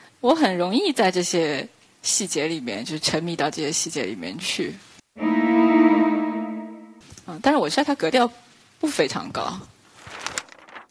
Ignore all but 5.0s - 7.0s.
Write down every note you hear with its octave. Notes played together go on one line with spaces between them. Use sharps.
A3 A#3 D#4 E4